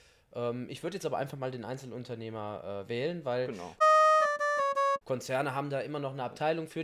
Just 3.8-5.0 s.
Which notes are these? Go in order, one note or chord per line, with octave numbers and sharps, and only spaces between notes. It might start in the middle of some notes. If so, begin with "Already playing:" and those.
Already playing: D#5
D5
D5
C#5
C#5